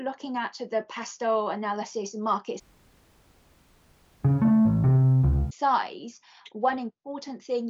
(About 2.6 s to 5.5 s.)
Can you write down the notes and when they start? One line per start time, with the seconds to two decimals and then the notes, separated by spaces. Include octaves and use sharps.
4.24 C#3
4.42 A3
4.65 A1
4.84 C3
5.24 C#2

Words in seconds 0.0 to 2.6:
looking at the PESTEL analysis market